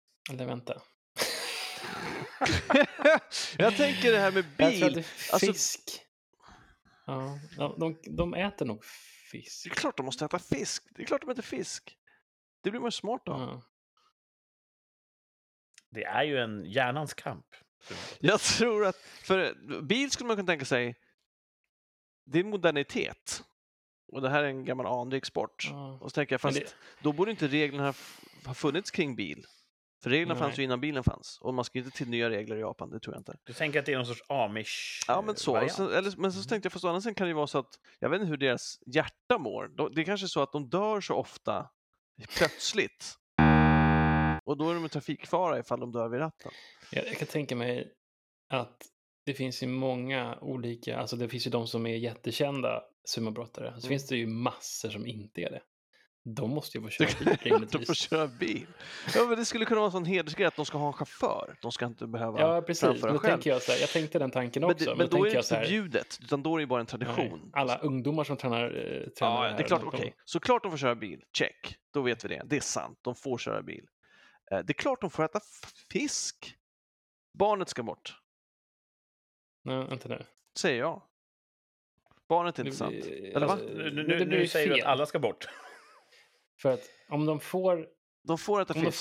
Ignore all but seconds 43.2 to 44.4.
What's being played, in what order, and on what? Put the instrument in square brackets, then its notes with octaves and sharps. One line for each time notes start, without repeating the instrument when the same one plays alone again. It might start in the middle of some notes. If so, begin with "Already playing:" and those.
[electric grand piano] D#2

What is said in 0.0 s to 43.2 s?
Eller vänta. jag tänker det här med Jag tror att det bil. Alltså- fisk. Ja, de, de, äter nog Det fisk. är klart de måste äta fisk. Det är klart de äter fisk. Det blir man smart då. Ja. Det är ju en hjärnans kamp. Jag tror att, för bil skulle man kunna tänka sig, det är modernitet. Och det här är en gammal anrik sport. Ja. Och så tänker jag, fast det- då borde inte reglerna ha funnits kring bil. För reglerna Nej. fanns ju innan bilen fanns. Och man ska inte till nya regler i Japan, det tror jag inte. Du tänker att det är någon sorts amish Ja, men så. så eller, men så tänkte jag, fast å andra sidan kan det ju vara så att, jag vet inte hur deras hjärta mår. De- Det är kanske är så att de dör så ofta plötsligt.